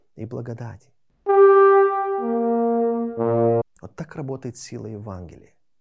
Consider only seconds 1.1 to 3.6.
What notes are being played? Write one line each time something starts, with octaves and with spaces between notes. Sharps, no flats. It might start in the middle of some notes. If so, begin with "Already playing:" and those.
G4
A#3
A#2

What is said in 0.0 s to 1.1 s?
и благодати.